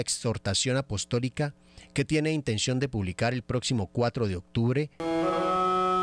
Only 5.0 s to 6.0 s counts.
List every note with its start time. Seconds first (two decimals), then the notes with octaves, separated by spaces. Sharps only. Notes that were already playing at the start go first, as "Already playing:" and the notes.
Already playing: E3
5.22 F#3
5.31 E3
5.38 F#3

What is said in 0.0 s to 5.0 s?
exhortación apostólica que tiene intención de publicar el próximo 4 de octubre,